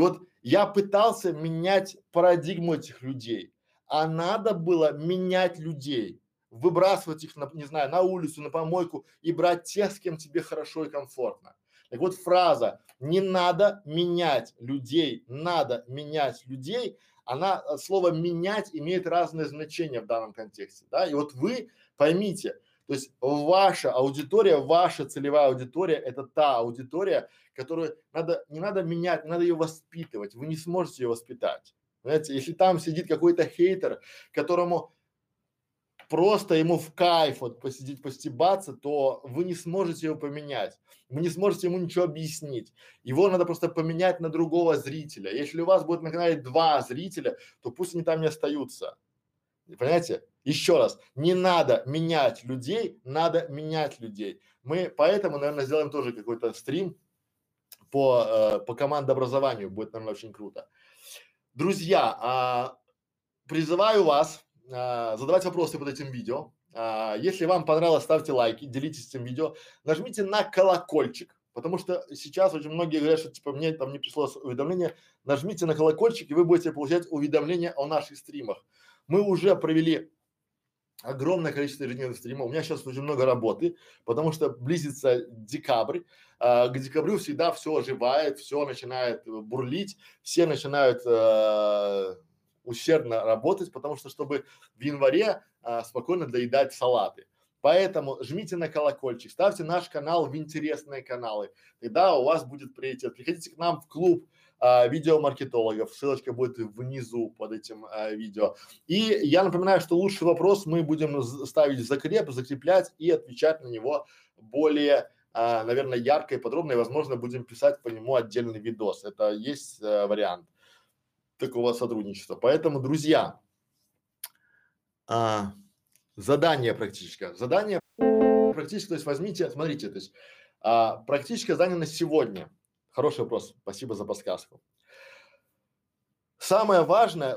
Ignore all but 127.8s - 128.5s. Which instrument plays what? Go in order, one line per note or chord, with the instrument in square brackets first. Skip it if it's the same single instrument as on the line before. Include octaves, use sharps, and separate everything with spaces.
[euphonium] A3 [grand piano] C4
[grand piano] C4